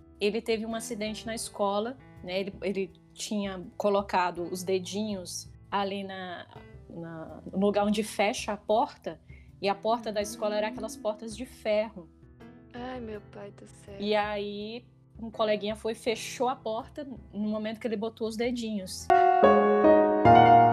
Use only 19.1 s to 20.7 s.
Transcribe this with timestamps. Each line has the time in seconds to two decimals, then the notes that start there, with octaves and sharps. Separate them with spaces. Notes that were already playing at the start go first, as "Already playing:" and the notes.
Already playing: F#4 F5
19.42 G#3 C#5
19.84 D#4 D#5
20.25 A#2 F5
20.35 F#5
20.45 F5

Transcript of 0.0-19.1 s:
ele teve um acidente na escola. Né? Ele, ele tinha colocado os dedinhos ali na, na, no lugar onde fecha a porta. E a porta da escola era aquelas portas de ferro. Ai, meu pai do céu. E aí um coleguinha foi fechou a porta no momento que ele botou os dedinhos.